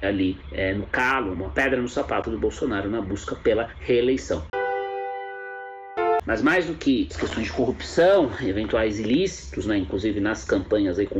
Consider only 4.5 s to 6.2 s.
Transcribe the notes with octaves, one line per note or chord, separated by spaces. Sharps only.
G4 B4
F4 A4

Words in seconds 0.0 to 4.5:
ali é, no calo, uma pedra no sapato do Bolsonaro na busca pela reeleição.